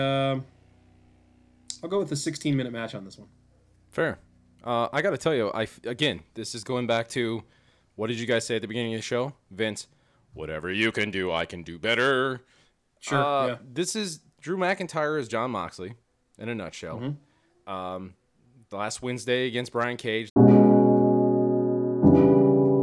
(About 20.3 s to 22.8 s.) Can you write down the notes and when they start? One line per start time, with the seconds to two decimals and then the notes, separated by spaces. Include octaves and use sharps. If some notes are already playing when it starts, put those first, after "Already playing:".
20.36 B2 G#3 C#4 F#4
22.02 C#3 E3 G3 B3 D4